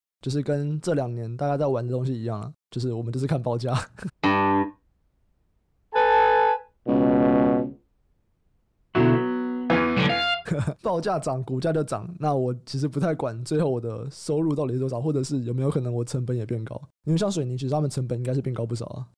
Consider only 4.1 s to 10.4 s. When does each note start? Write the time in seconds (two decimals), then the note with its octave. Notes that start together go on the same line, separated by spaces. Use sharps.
4.23 G2
5.94 A4 B4 G#5 A5
6.87 C#2 B2
8.95 B2 D3 F#3 E4
9.13 B3
9.70 E2 E3
9.96 B1 D3
10.09 F5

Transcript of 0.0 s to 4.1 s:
就是跟这两年大家在玩的东西一样啊，就是我们就是看报价，